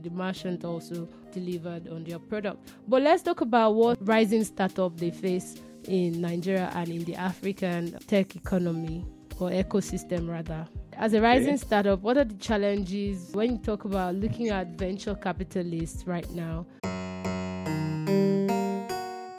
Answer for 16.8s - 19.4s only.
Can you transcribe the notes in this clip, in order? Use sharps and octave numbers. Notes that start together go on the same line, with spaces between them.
F#2
F#2
D#3
G3
A#3
F#4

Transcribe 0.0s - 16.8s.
the merchant also delivered on their product. But let's talk about what rising startup they face in Nigeria and in the African tech economy or ecosystem rather. As a rising okay. startup, what are the challenges when you talk about looking at venture capitalists right now,